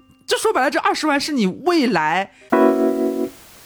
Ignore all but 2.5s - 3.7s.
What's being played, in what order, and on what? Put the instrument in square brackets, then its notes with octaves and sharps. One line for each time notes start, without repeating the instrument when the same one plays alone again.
[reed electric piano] A#3 C#4 E4 F#4 B4 E5